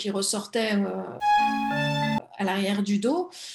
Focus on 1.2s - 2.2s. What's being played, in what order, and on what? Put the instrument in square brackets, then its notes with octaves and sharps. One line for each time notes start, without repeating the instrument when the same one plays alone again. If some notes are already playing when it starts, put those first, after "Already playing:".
Already playing: [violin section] G#5
[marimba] A3 C#4
[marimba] D3 [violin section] A5
[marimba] A3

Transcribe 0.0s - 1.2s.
qui ressortait euh,